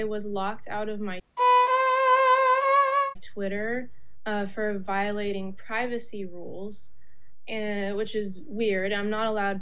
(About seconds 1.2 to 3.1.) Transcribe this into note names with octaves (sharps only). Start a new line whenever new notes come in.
B4
C5
C#5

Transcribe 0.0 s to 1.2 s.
was locked out of my